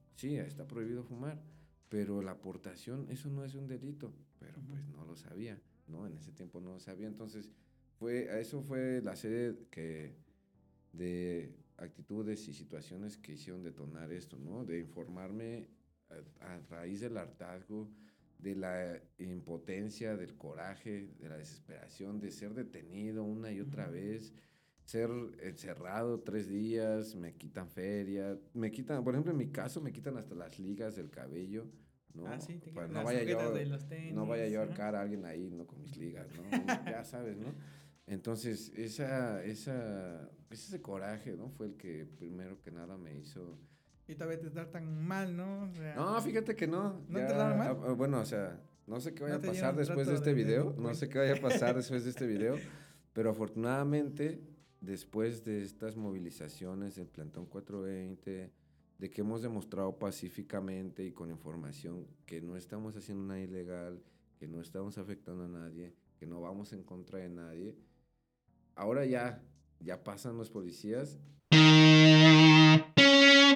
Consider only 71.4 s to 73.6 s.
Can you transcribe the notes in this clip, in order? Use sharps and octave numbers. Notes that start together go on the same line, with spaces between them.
D#3
C#4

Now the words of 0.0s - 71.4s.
Sí, está prohibido fumar, pero la aportación, eso no es un delito. Pero pues no lo sabía, ¿no? En ese tiempo no lo sabía. Entonces, fue, eso fue la serie que, de actitudes y situaciones que hicieron detonar esto, ¿no? De informarme a, a raíz del hartazgo, de la impotencia, del coraje, de la desesperación, de ser detenido una y otra vez, ser encerrado tres días, me quitan feria, me quitan, por ejemplo, en mi caso, me quitan hasta las ligas del cabello. ¿no? Ah, sí, te quitan no vaya yo, sujetas de los tenis, no vaya yo a ahorcar a alguien ahí, ¿no? Con mis ligas, ¿no? ya sabes, ¿no? Entonces, esa, esa, ese coraje, ¿no? Fue el que primero que nada me hizo... Y todavía te tratan mal, ¿no? O sea, No, fíjate que no. ¿No ya, te trataron mal? ah, Bueno, o sea, no sé qué vaya ¿No a pasar después de este de- de video. No delincuente? sé qué vaya a pasar después de este video. Pero afortunadamente, después de estas movilizaciones del Plantón 420, de que hemos demostrado pacíficamente y con información que no estamos haciendo nada ilegal, que no estamos afectando a nadie, que no vamos en contra de nadie, ahora ya, ya pasan los policías